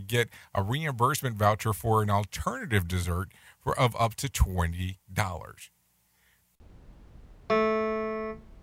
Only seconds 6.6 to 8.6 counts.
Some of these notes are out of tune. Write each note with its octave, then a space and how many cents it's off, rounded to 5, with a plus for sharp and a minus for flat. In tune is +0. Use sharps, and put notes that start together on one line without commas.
A3 -10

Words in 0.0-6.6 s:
get a reimbursement voucher for an alternative dessert for of up to $20.